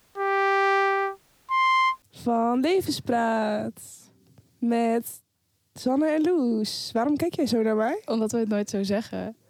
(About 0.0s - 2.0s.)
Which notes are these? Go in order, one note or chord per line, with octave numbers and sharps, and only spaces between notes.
G4
C6